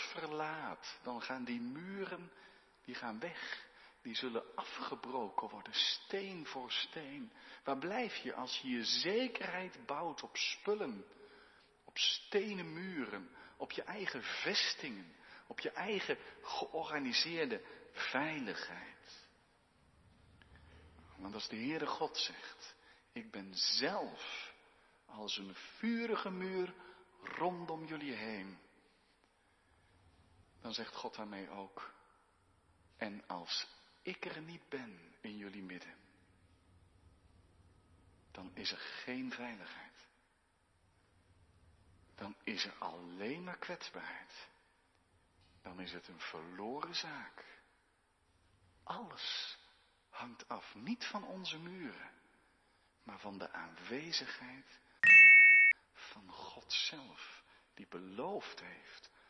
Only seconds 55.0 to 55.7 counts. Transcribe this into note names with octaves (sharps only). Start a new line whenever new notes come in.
A#6 C#7 E7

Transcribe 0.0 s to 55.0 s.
verlaat, dan gaan die muren, die gaan weg. Die zullen afgebroken worden, steen voor steen. Waar blijf je als je je zekerheid bouwt op spullen, op stenen muren, op je eigen vestingen, op je eigen georganiseerde veiligheid? Want als de Heere God zegt, ik ben zelf als een vurige muur rondom jullie heen, dan zegt God daarmee ook, en als ik er niet ben in jullie midden, dan is er geen veiligheid. Dan is er alleen maar kwetsbaarheid. Dan is het een verloren zaak. Alles hangt af niet van onze muren, maar van de aanwezigheid